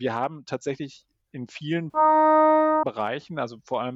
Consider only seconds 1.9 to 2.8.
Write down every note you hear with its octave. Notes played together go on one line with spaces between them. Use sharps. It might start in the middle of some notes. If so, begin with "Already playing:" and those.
D#4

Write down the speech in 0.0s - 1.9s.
wir haben tatsächlich in vielen